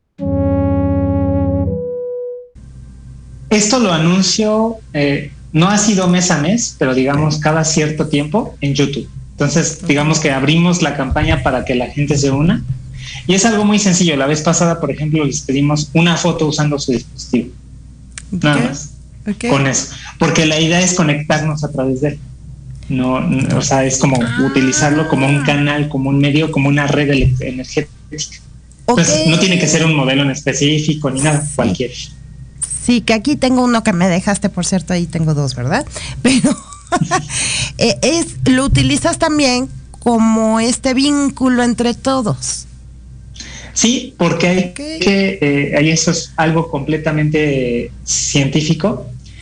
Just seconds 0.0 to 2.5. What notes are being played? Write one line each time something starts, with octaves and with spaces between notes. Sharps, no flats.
E2 G2 C#4
B4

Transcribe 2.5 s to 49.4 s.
Esto lo anuncio, eh, no ha sido mes a mes, pero digamos cada cierto tiempo en YouTube. Entonces, digamos que abrimos la campaña para que la gente se una. Y es algo muy sencillo. La vez pasada, por ejemplo, les pedimos una foto usando su dispositivo. Nada más. Con eso. Porque la idea es conectarnos a través de él. No, o sea, es como ah. utilizarlo como un canal, como un medio, como una red energética. Entonces, no tiene que ser un modelo en específico ni nada, cualquier. Sí, que aquí tengo uno que me dejaste, por cierto, ahí tengo dos, ¿verdad? Pero es, lo utilizas también como este vínculo entre todos. Sí, porque hay que, eh, eso es algo completamente científico.